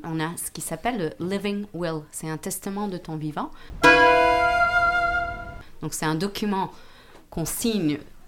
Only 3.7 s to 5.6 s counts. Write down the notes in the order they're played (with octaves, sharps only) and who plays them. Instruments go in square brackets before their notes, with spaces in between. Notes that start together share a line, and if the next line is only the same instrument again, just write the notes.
[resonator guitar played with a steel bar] E4 B4 [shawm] F5